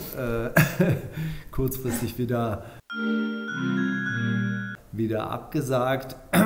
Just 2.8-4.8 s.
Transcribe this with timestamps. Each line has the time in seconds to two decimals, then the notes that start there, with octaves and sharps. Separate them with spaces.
2.90 A3 D4 G4 A#4 F6
3.48 C3 E3 G3 C4 F4 F#6
3.77 G#6
4.06 A#2 G3 A#3 F#6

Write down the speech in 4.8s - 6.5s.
wieder abgesagt,